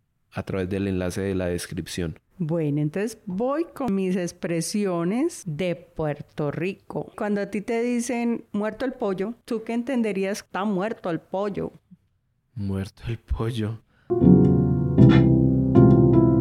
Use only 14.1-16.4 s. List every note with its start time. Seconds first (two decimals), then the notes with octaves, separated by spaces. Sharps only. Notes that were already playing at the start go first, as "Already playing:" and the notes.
Already playing: F4 F#4
14.21 E2 C#3 F#3
14.98 C#2 C3 E3 G3
15.75 C#2 C3 E3 G3 F4
16.13 E4